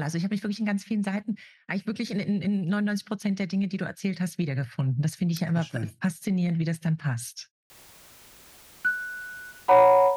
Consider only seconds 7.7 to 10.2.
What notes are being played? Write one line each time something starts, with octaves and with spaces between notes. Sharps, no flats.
F#6
C#5 F#5 A#5 B5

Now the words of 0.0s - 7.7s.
Also ich habe mich wirklich in ganz vielen Seiten, eigentlich wirklich in, in, in 99 Prozent der Dinge, die du erzählt hast, wiedergefunden. Das finde ich ja immer faszinierend, wie das dann passt.